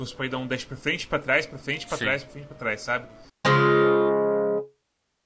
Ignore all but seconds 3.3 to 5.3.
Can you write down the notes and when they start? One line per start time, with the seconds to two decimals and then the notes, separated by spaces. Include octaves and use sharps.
3.45 C#3 F3 G#3 F4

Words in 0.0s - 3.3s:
Você pode dar um dash pra frente, pra trás, pra frente, pra Sim. trás, pra frente, pra trás, sabe?